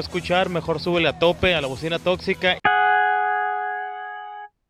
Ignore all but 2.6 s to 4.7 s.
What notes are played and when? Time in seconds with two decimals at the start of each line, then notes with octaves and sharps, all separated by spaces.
2.65 G#4 F#5